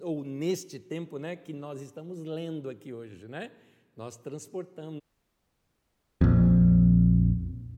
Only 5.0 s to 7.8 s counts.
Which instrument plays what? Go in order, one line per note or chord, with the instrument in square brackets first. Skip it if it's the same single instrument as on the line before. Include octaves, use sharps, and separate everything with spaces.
[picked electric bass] A#1 F2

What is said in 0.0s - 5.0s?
ou neste tempo, né, que nós estamos lendo aqui hoje, né? Nós transportamos,